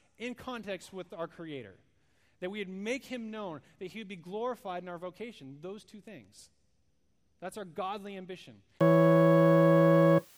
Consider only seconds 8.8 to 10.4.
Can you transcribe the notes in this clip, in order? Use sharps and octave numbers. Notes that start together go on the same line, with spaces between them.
E3 C#5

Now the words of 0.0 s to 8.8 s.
in context with our Creator. That we would make Him known, that He would be glorified in our vocation. Those two things. That's our godly ambition.